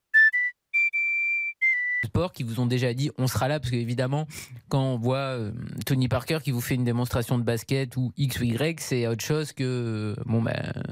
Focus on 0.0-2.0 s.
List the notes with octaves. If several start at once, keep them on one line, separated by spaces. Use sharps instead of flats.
A6
B6
D7
D7
C7
B6